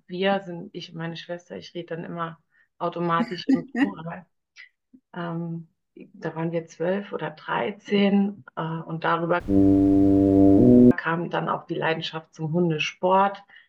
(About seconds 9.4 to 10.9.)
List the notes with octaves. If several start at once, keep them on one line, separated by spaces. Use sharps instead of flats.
G2
B2